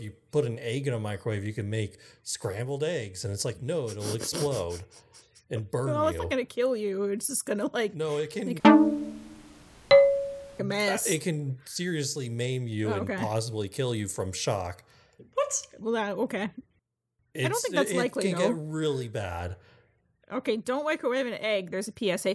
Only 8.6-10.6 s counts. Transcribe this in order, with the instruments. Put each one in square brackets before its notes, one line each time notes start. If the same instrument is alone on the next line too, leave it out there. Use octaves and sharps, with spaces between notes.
[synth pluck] A3 D4 D#4
[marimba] C#5